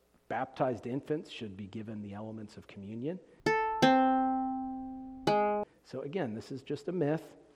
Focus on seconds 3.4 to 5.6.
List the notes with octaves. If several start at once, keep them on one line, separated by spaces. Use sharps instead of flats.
A4
C4
G#3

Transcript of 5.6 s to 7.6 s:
So, again, this is just a myth.